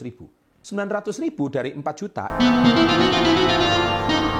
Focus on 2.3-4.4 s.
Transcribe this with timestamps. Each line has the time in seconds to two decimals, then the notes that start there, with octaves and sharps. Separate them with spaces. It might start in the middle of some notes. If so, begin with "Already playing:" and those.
Already playing: G#2 E3 A3 C4 D#4
2.40 B3
2.65 A#3
2.76 E4
2.89 F4
3.01 F#4
3.12 F4
3.25 E4
3.37 F#4
3.49 F4
3.60 G2 D3 F3 A#3 F4
4.09 D#4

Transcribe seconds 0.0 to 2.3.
ribu. 900 ribu dari 4 juta